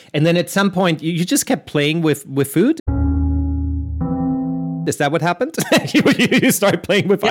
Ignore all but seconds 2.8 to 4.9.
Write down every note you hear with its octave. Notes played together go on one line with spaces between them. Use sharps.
D#2 A2 C#4
E3 C4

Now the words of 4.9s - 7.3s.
Is that what happened? you, you started playing with yeah.